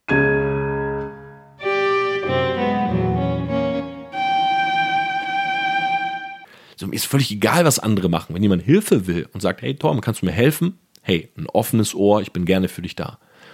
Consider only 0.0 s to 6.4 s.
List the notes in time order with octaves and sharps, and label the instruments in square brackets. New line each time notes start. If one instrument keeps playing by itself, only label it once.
[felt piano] C#2 C#3 G#6 D#7
[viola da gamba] G4 D5
F#2 C3 C4
G#3 B3
E2 A#2 F#3
C#4
A#3 C#4
[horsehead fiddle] G5
G5